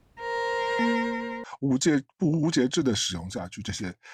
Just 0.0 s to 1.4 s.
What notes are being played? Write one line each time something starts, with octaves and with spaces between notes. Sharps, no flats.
A#4 C5
A#3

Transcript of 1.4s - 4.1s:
无节不无节制的使用下去这些